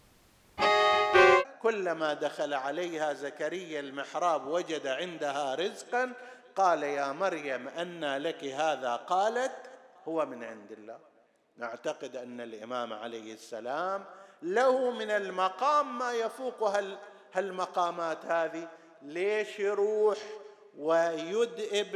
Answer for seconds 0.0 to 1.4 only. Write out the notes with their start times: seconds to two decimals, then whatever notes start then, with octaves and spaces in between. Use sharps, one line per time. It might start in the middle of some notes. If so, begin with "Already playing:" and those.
0.60 F#4 G#4 D#5
1.14 F#4 G4 C5 C#5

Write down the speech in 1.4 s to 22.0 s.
كلما دخل عليها زكريا المحراب وجد عندها رزقا قال يا مريم أنى لك هذا؟ قالت هو من عند الله. نعتقد أن الإمام عليه السلام له من المقام ما يفوق هالمقامات هذه. ليش يروح ويدئب